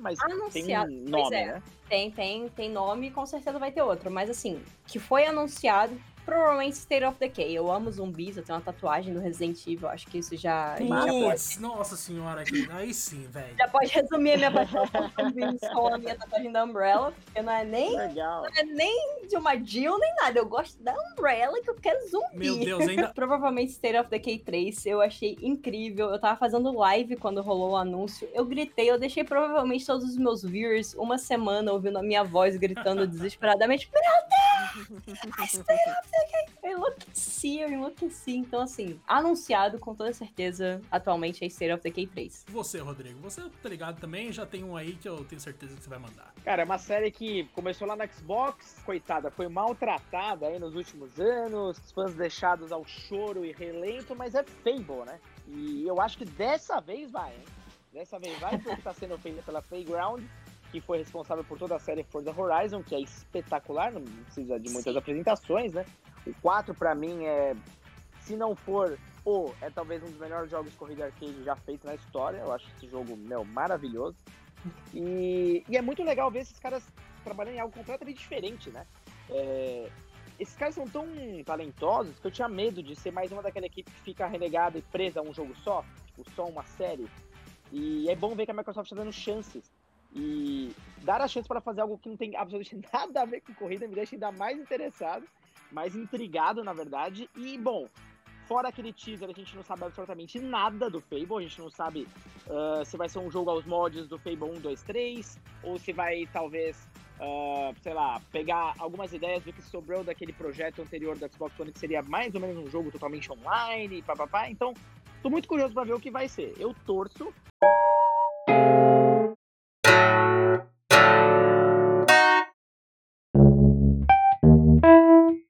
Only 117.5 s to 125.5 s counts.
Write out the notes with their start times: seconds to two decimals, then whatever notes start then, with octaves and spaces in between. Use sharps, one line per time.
117.62 D5 G#5 A#5
118.49 C3 A3 G#4 F5
119.84 A2 F#3
120.91 A2 D3 F3 F#3
122.08 D#4 F#4
123.35 C#2
124.09 G5
124.43 D#2
124.83 E4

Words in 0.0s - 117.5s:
Mas anunciado, tem um nome, é. né? Tem, tem, tem nome e com certeza vai ter outro. Mas assim, que foi anunciado provavelmente State of Decay. Eu amo zumbis, eu tenho uma tatuagem do Resident Evil, acho que isso já. Putz, nossa senhora, aí sim, velho. Já pode resumir a minha paixão por zumbis com a minha tatuagem da Umbrella, porque não é nem. Legal. Não é nem de uma Jill nem nada. Eu gosto da Umbrella que eu quero zumbi. Meu Deus, ainda. provavelmente State of Decay 3, eu achei incrível. Eu tava fazendo live quando rolou o anúncio. Eu gritei, eu deixei provavelmente todos os meus viewers uma semana ouvindo a minha voz gritando desesperadamente: Meu Deus! Of eu enlouqueci, eu enlouqueci. Então, assim, anunciado com toda certeza atualmente é State of Decay 3. Você, Rodrigo, você tá ligado também? Já tem um aí que eu tenho certeza que você vai mandar. Cara, é uma série que começou lá na Xbox, coitada, foi maltratada aí nos últimos anos, os fãs deixados ao choro e relento, mas é Fable, né? E eu acho que dessa vez vai, hein? Dessa vez vai, porque tá sendo feita pela Playground que foi responsável por toda a série Forza Horizon, que é espetacular, não precisa de muitas Sim. apresentações, né? O 4 para mim é, se não for o, é talvez um dos melhores jogos de corrida arcade já feito na história. Eu acho esse jogo, meu, maravilhoso. E, e é muito legal ver esses caras trabalhando em algo completamente diferente, né? É, esses caras são tão talentosos que eu tinha medo de ser mais uma daquela equipe que fica renegada e presa a um jogo só, tipo, só uma série. E é bom ver que a Microsoft está dando chances E dar a chance para fazer algo que não tem absolutamente nada a ver com corrida me deixa ainda mais interessado, mais intrigado, na verdade. E, bom, fora aquele teaser, a gente não sabe absolutamente nada do Fable, a gente não sabe uh, se vai ser um jogo aos mods do Fable 1, 2, 3, ou se vai, talvez, uh, sei lá, pegar algumas ideias do que sobrou daquele projeto anterior do Xbox One, que seria mais ou menos um jogo totalmente online, papapá. Então, tô muito curioso para ver o que vai ser. Eu torço